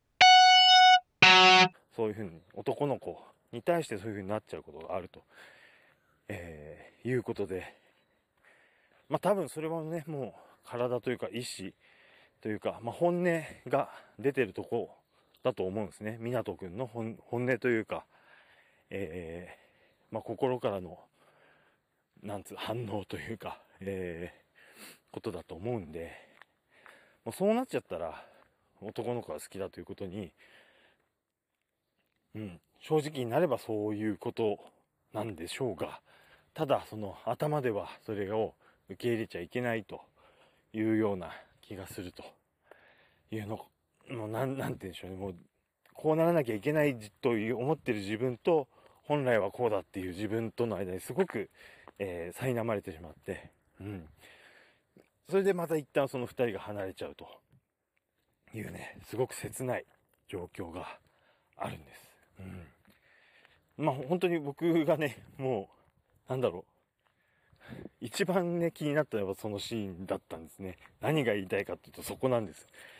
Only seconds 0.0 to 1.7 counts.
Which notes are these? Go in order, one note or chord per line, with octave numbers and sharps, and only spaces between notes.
F#5
F#3